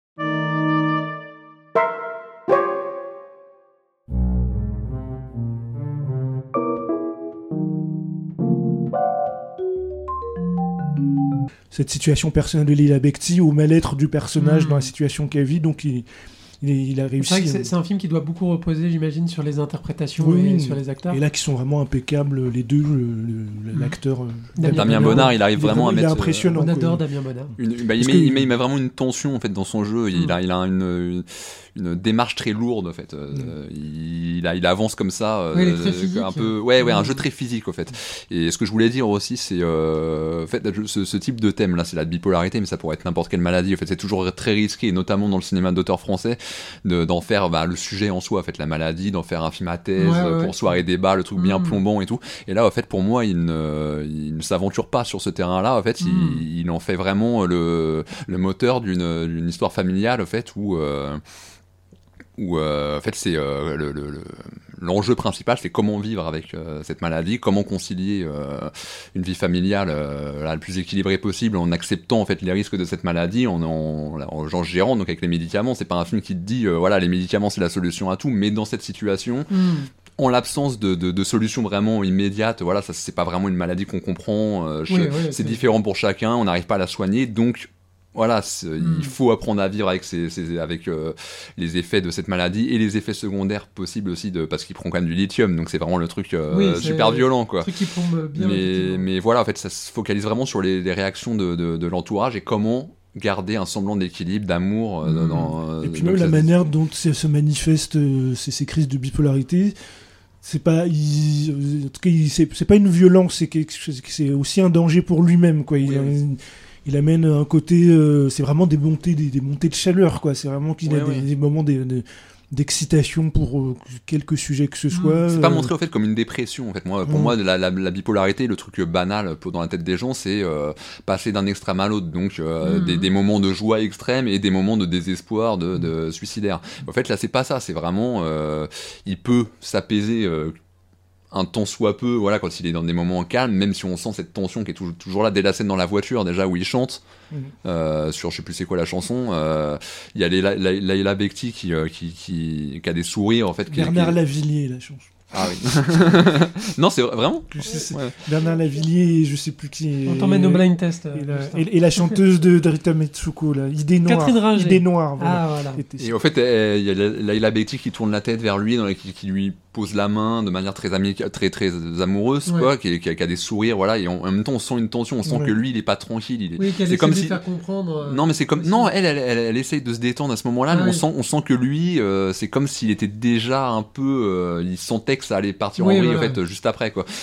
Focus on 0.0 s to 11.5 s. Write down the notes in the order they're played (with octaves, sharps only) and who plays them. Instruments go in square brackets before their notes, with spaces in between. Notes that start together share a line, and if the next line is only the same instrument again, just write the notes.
[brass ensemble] D#3 A3 D#4 [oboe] D5
[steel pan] A#4 E5 C6
F4 G4 C5 C#5
[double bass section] B1
G#2
C3
A#2
D3
C3
[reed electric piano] B3 E4 A#4 C#5 D6
E4 G#4
D#3 F#3
C#3 E3 F3 A3 A#3 F4
C5 D5 F5 F#5
[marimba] F#4
D2
D5
C6
A#4
F3
G5
D3
C#4
G5
C3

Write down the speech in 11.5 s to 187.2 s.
cette situation personnelle de Lila Bekti au mal-être du personnage Mm. dans la situation qu'elle vit. Donc, il, il, il a C'est réussi. vrai que c'est un film qui doit beaucoup reposer, j'imagine, sur les interprétations Oui, et oui. sur les acteurs. Et là, qui sont vraiment impeccables, les deux, le- le- Mm. l'acteur. euh, Damien Damien Bonnard, Bonnard, il arrive vraiment à il est mettre. impressionnant. On quoi. adore Damien Bonnard. Une- bah, il, met, que- il, met, il met vraiment une tension en fait dans son jeu. Il Mm. a, il a une, une, une démarche très lourde en fait. Euh, il, a, il avance comme ça, euh, Oui, un peu. Ouais, ouais, un Mm. jeu très physique en fait. Et ce que je voulais dire aussi, c'est euh, en fait ce, ce type de thème là, c'est la bipolarité, mais ça pourrait être n'importe quelle maladie. En fait, c'est toujours très risqué, et notamment dans le cinéma d'auteur français, de- d'en faire bah, le sujet en soi, en fait, la maladie, d'en faire un film à thèse Ouais, ouais, ouais. pour soirée débat, le truc bien Mm. plombant et tout. Et là, en fait, pour moi, il ne, s'aventure pas sur ce terrain-là. En fait, Mm. il, il en fait vraiment le, le moteur d'une d'une histoire familiale, en fait, où, euh, où euh, en fait, c'est euh, le- le- le- l'enjeu principal, c'est comment vivre avec euh, cette maladie, comment concilier une vie familiale la plus équilibrée possible en acceptant en fait les risques de cette maladie, en, en, en, en gérant donc avec les médicaments. C'est pas un film qui te dit voilà les médicaments c'est la solution à tout, mais dans cette situation, Mm. en l'absence de, de, de solution vraiment immédiate, voilà, ça c'est pas vraiment une maladie qu'on comprend, Oui, oui, c'est- différent pour chacun, on n'arrive pas à la soigner, donc voilà, il faut apprendre à vivre avec, euh, les effets de cette maladie et les effets secondaires possibles aussi, de, parce qu'il prend quand même du lithium, donc c'est vraiment le truc euh, Oui, super violent quoi. Un truc qui plombe bien. Mais, voilà, en fait, ça se focalise vraiment sur les, les réactions de, de, de l'entourage et comment garder un semblant d'équilibre, d'amour euh, Mhm. dans. Et puis même la ça- manière dont se euh, ces, ces crises de bipolarité, c'est pas, il- en tout cas, il- c'est pas une violence, c'est c'est aussi un danger pour lui-même, quoi. Il, Oui, oui. Il- amène un côté, euh, c'est vraiment des montées, des, des montées de chaleur, quoi. C'est vraiment qu'il a des, moments de- de- d'excitation pour euh, quelques sujets que ce Mhm. soit. C'est pas euh, montré au fait comme une dépression en fait. Moi, pour Mm. moi, la, la- la bipolarité, le truc banal pour- dans la tête des gens, c'est euh, passer d'un extrême à l'autre. Donc euh, Mm. des, des moments de joie extrême et des moments de désespoir, de, de suicidaire. En fait, là, c'est pas ça. C'est vraiment, euh, il peut s'apaiser. Un temps soit peu, voilà, quand il est dans des moments calmes, même si on sent cette tension qui est toujours, toujours là dès la scène dans la voiture, déjà où il chante, Mhm. euh, sur je sais plus c'est quoi la chanson, euh, il y a Leila, Bekti qui, euh, qui, qui, qui a des sourires en fait. Bernard Lavillier, la chanson. Ah oui. non, c'est vrai- vraiment Je sais- c'est Ouais. Bernard Lavillier, et je sais plus qui. On t'emmène au blind test. Et la, Justin. et- et la chanteuse de Rita Mitsuko, là, Idée Noire. Catherine Ringer. Idée Noire, voilà. Ah, voilà. Et en fait, il y a Laila Bekti qui tourne la tête vers lui, dans la- qui, qui lui pose la main de manière très amica- très très amoureuse, Ouais. quoi, qui, qui a, qui a des sourires, voilà. Et en, en même temps, on sent une tension, on sent Ouais. que lui, il est pas tranquille. Il est... Oui, qu'elle C'est essaie comme de si- faire comprendre. euh, Non, mais c'est comme non, elle, elle, elle, elle essaye de se détendre à ce moment-là, Ah mais on sent, on sent que lui, euh, c'est comme s'il était déjà un peu, euh, il sentait que ça allait partir Oui, en vrille ouais, en fait juste après quoi.